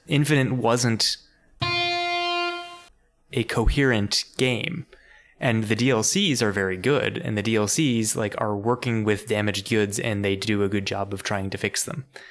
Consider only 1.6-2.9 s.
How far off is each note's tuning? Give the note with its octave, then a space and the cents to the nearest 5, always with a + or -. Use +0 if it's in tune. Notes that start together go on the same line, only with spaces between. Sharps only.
F4 +0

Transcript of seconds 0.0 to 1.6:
Infinite wasn't